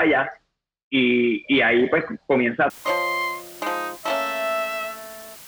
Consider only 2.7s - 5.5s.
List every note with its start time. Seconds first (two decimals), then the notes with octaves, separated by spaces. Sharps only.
2.86 F3 C#5 D#5 C6
3.62 F3 G#3 D#4
4.05 A3 A#3 C#4 E5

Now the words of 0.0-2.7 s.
allá y, y ahí pues comienza